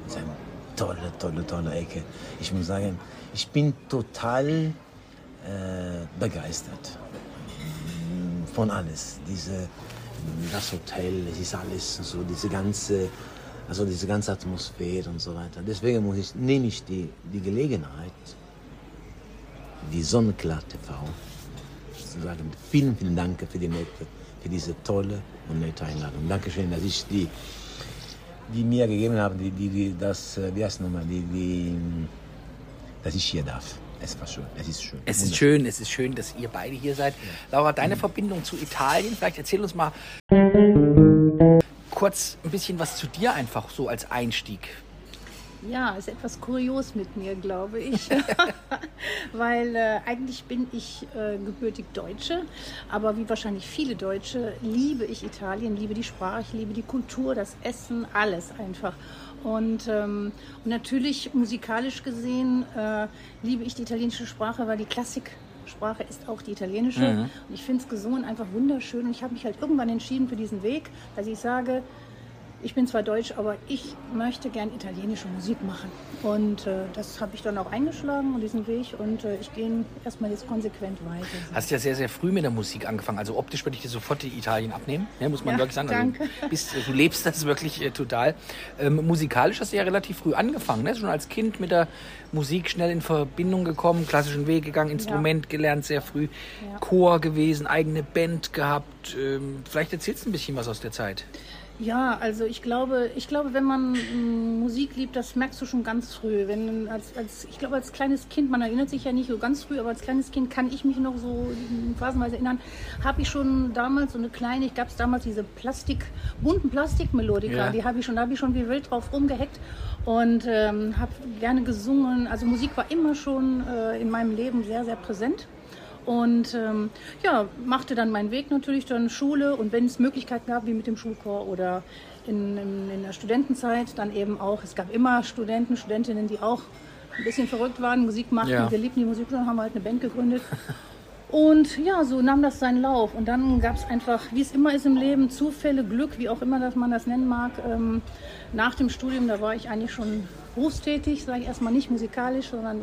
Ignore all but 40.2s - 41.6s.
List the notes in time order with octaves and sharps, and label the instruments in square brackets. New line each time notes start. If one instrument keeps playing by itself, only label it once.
[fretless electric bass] G3
G#3
D3
G#2 D#3
E3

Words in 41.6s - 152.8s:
kurz ein bisschen was zu dir einfach so als Einstieg. Ja, ist etwas kurios mit mir, glaube ich. Weil äh, eigentlich bin ich äh, gebürtig Deutsche, aber wie wahrscheinlich viele Deutsche liebe ich Italien, liebe die Sprache, liebe die Kultur, das Essen, alles einfach. Und, ähm, und natürlich musikalisch gesehen äh, liebe ich die italienische Sprache, weil die Klassiksprache ist auch die italienische. Und ich finde es gesungen einfach wunderschön. Und ich habe mich halt irgendwann entschieden für diesen Weg, dass ich sage, ich bin zwar deutsch, aber ich möchte gern italienische Musik machen. Und äh, das habe ich dann auch eingeschlagen und diesen Weg. Und äh, ich gehe erstmal jetzt konsequent weiter. Hast ja sehr, sehr früh mit der Musik angefangen. Also optisch würde ich dir sofort die Italien abnehmen, ja, muss man Ja, wirklich sagen. danke. Also, bist, du lebst das wirklich äh, total. Ähm, musikalisch hast du ja relativ früh angefangen. Ne? Schon als Kind mit der Musik schnell in Verbindung gekommen, klassischen Weg gegangen, Instrument gelernt sehr früh, Ja. Chor gewesen, eigene Band gehabt. Ähm, vielleicht erzählst du ein bisschen was aus der Zeit. Ja, also ich glaube, ich glaube, wenn man mm, Musik liebt, das merkst du schon ganz früh. Wenn als, als ich glaube als kleines Kind, man erinnert sich ja nicht so ganz früh, aber als kleines Kind kann ich mich noch so phasenweise erinnern, habe ich schon damals so eine kleine, ich gab es damals diese Plastik, bunten Plastikmelodika, Ja. die habe ich schon, da habe ich schon wie wild drauf rumgehackt und ähm, habe gerne gesungen. Also Musik war immer schon äh, in meinem Leben sehr, sehr präsent. Und ähm, ja, machte dann meinen Weg natürlich dann Schule und wenn es Möglichkeiten gab, wie mit dem Schulchor oder in, in, in der Studentenzeit, dann eben auch, es gab immer Studenten, Studentinnen, die auch ein bisschen verrückt waren, Musik machten. Ja. Wir liebten die Musik, dann haben wir halt eine Band gegründet. Und ja, so nahm das seinen Lauf. Und dann gab es einfach, wie es immer ist im Leben, Zufälle, Glück, wie auch immer man das nennen mag. Ähm, nach dem Studium, da war ich eigentlich schon berufstätig, sage ich erstmal nicht musikalisch, sondern